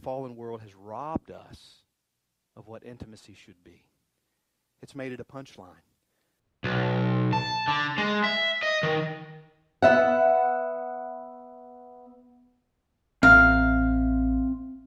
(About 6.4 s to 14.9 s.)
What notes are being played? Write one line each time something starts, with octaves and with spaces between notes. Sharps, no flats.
B1
A5
D3
G#3
E5
D#5
D#3
B3 E5 F#5
A1 C4 E5 F5 A#5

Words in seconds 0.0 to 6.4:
The fallen world has robbed us of what intimacy should be. It's made it a punchline.